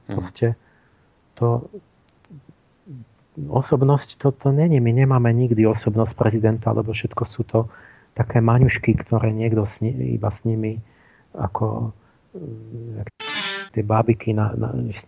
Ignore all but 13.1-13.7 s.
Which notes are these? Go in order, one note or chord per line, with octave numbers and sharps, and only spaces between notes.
A4
D4
G#3
G3